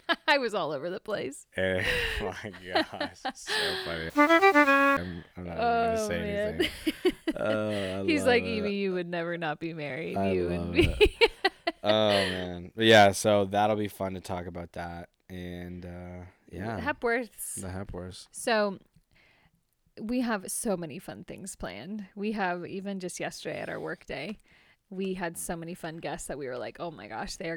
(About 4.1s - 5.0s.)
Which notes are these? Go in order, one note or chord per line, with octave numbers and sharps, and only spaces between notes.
D4
E4
G4
D4
C#4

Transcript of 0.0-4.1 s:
I was all over the place. oh my gosh, so funny.